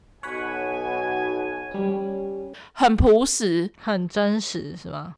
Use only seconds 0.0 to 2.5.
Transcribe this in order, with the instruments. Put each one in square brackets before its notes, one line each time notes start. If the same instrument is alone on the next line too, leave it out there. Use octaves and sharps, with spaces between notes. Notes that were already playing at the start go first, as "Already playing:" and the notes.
[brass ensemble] B1 B2 G#5 [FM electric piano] C#5 F#5 B5
[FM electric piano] G3 C#4